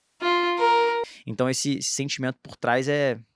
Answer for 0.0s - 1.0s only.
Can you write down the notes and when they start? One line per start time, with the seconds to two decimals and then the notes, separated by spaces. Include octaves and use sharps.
0.21 F4
0.59 A#4